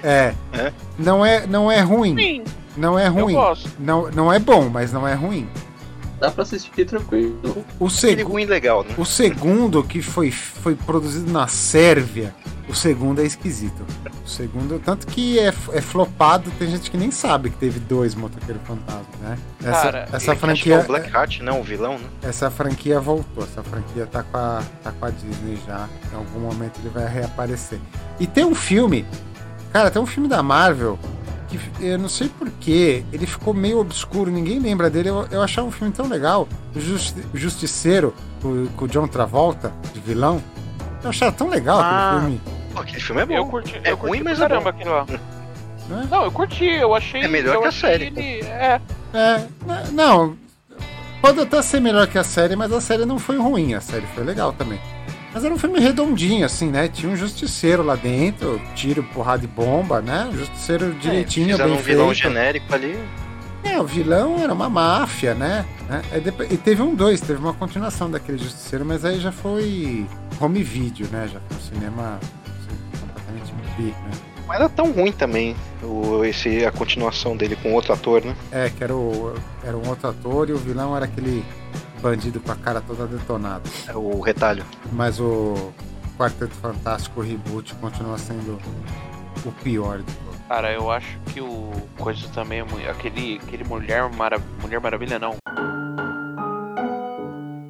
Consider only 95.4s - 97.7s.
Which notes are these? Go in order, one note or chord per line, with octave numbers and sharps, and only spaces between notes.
F#6
D3 F6
D3 F6
G#3 D#6
B3 F#5
D3